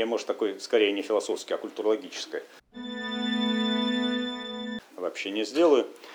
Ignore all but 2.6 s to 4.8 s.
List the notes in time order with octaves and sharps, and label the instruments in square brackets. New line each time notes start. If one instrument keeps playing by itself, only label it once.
[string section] A3 B3 A6